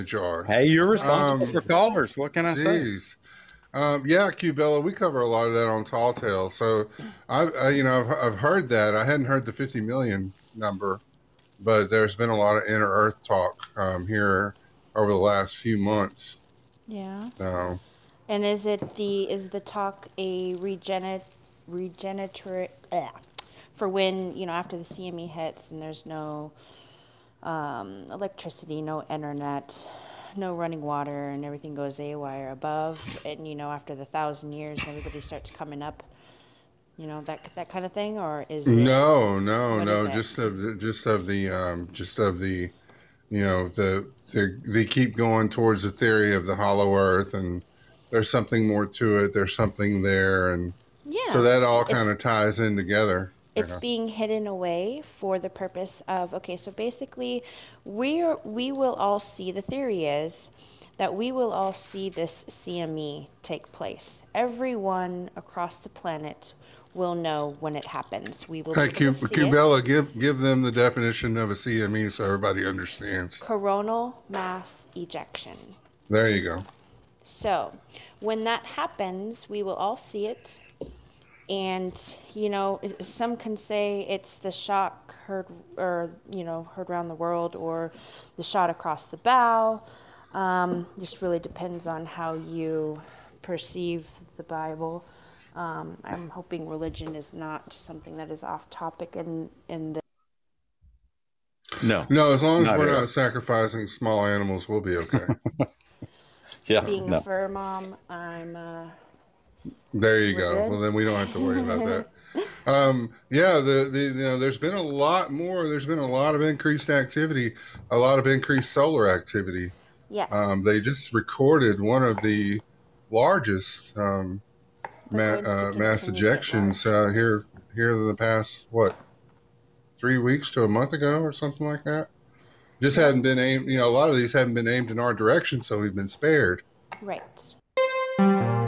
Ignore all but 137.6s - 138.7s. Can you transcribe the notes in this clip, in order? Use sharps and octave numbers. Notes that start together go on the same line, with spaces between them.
C5
G3
A#2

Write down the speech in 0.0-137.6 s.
the jar? Hey, you're responsible Um, for callers. What can I say? Um, yeah, Cubella, we cover a lot of that on Tall Tale. So, I, I you know, I've, I've heard that. I hadn't heard the 50 million number, but there's been a lot of inner Earth talk um, here over the last few months. Yeah. So, And is it the is the talk a regenerate regenerative for when you know after the CME hits and there's no um, electricity, no internet, no running water, and everything goes AWire above, and you know after the thousand years and everybody starts coming up, you know that that kind of thing, or is it no, no, no, just of the, just of the, um, just of the, you know, the, the, they keep going towards the theory of the hollow Earth, and there's something more to it. There's something there, and yeah? so that all kind of ties in together. it's know. being hidden away for the purpose of okay so basically we're we will all see the theory is that we will all see this cme take place everyone across the planet will know when it happens we will Hey, be Q, see it. Cubella, give give them the definition of a CME so everybody understands. coronal mass ejection There you go. So, when that happens, we will all see it. And, you know, some can say it's the shock heard, or, you know, heard around the world, or the shot across the bow. Um, just really depends on how you perceive the Bible. Um, I'm hoping religion is not something that is off topic in, in the No. No, as long as Not we're really. not sacrificing small animals, we'll be okay. Yeah. being no. a fur mom. I'm, uh, there you go. good? Well, then we don't have to worry about that. Um, yeah, the, the you know, there's been a lot more. There's been a lot of increased activity, a lot of increased solar activity. yes. Um, they just recorded one of the largest um, ma- They're going to uh, mass continue to get ejections uh, here here in the past what three weeks to a month ago or something like that. Just hadn't been aimed. You know, a lot of these haven't been aimed in our direction, so we've been spared. right.